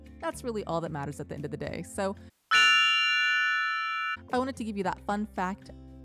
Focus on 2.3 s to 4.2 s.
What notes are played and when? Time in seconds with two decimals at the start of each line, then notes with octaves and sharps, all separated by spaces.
2.51 E6 F#6 A6 D7 F7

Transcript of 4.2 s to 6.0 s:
I wanted to give you that fun fact